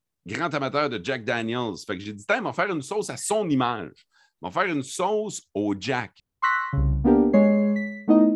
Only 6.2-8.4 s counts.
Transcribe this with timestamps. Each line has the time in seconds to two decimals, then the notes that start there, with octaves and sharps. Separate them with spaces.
6.42 C6 C#6 E6 F#6 A#6 B6
6.73 C2 C#3
7.04 A#3 B3 D4 G4 A#4
7.33 G#3 C#5 C7
7.76 B6
8.08 A3 B3 D#4 E4 D#5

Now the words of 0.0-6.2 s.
grand amateur de Jack Daniels. Fait que j'ai dit, on va faire une sauce à son image. On va faire une sauce au Jack.